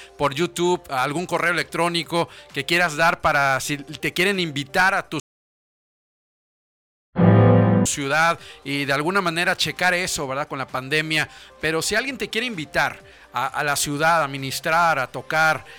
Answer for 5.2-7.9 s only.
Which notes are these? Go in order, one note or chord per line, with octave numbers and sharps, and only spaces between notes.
A2 E3 F3 G3 B3